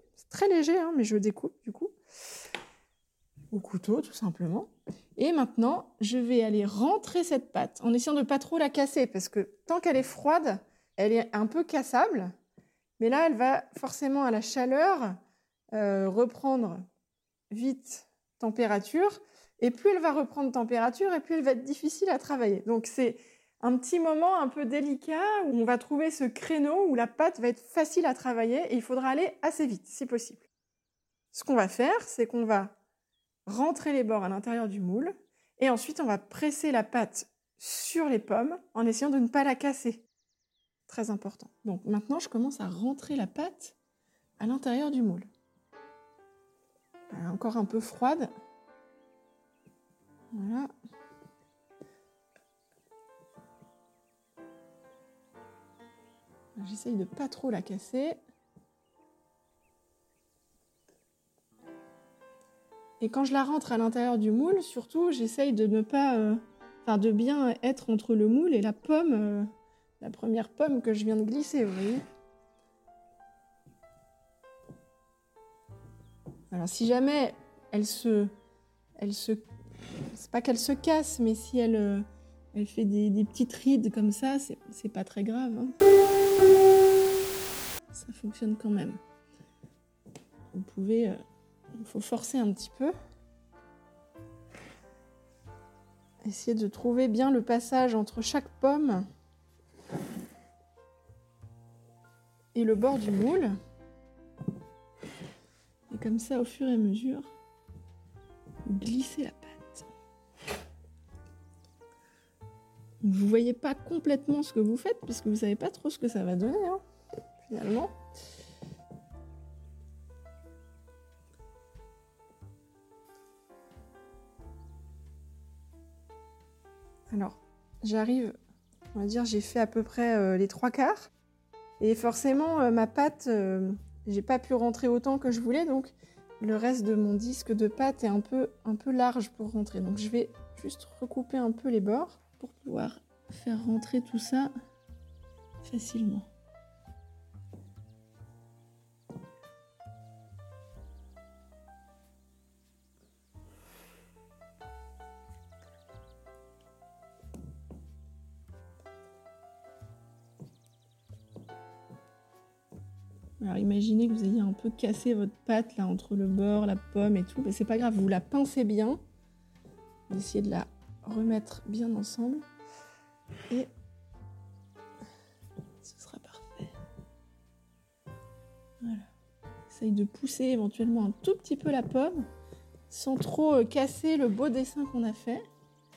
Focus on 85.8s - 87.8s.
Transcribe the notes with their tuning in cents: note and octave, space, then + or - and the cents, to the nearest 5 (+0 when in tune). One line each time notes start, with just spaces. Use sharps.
G4 +10
G4 -35